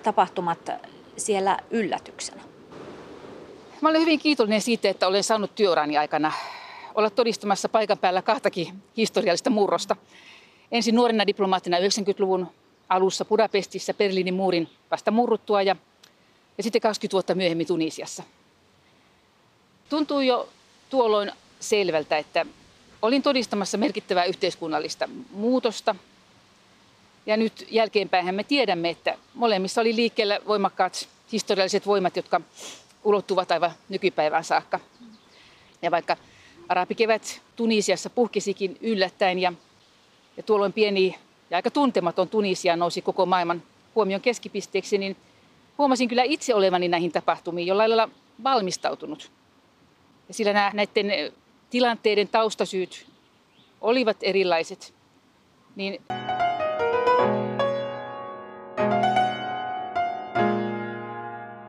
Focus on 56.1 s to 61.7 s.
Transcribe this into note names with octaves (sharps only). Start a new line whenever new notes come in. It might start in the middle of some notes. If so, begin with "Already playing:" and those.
Already playing: B2 G#3 F#5
F#5
F5
D#5
A#4
B4
B4
B2 G#3 C#5
C#5
B2 G#3 D#5
F5
F#5
F#5
F5
A#2 G#3 F5